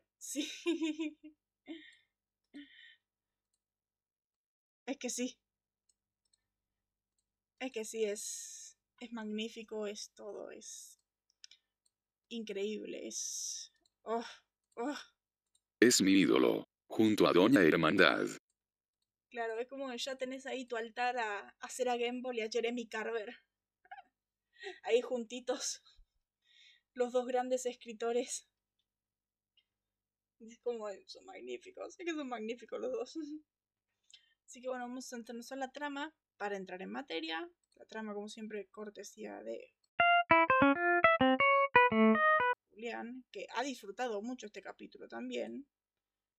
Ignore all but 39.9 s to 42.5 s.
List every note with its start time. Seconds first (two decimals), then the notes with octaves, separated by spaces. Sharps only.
40.00 F5
40.31 E4
40.50 C5
40.62 C#4
40.75 F4
41.04 E5
41.21 C4
41.40 C#5
41.76 B4
41.92 A3
42.15 D#5
42.40 B4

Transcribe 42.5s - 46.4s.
Julián, que ha disfrutado mucho este capítulo también.